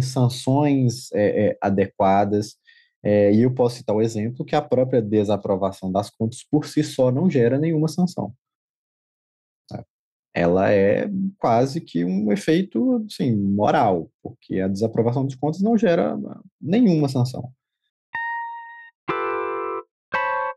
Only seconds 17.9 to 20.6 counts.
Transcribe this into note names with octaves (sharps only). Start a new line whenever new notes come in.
A#5
F4 G4 A4 B4
C5 C#5 A5 B5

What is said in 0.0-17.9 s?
sanções é, é, adequadas, é, e eu posso citar o exemplo que a própria desaprovação das contas por si só não gera nenhuma sanção. Ela é quase que um efeito assim, moral, porque a desaprovação das contas não gera nenhuma sanção.